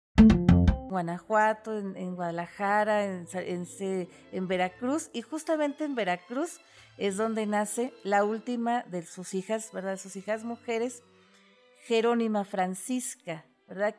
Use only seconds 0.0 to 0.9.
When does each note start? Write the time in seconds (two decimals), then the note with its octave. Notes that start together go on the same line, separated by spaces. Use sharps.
0.18 A3
0.30 F3
0.49 F2
0.68 C4